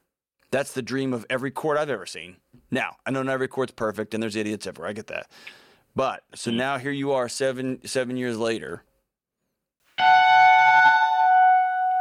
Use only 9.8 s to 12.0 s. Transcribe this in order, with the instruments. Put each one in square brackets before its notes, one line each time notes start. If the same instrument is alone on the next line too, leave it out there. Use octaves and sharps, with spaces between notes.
[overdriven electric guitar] F#5 [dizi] A5